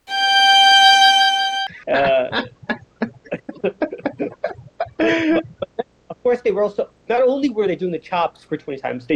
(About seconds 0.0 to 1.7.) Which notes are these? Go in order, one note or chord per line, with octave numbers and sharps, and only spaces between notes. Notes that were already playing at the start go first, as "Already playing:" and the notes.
G5 G6